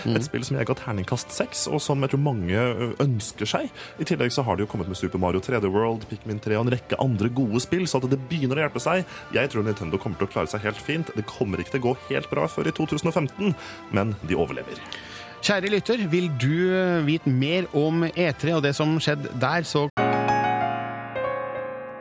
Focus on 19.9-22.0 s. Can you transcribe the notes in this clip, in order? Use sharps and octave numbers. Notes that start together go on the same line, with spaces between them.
A#2 G#3 C#4 F#5
G#5
G#5
F#5
F5
C5
C#5
C5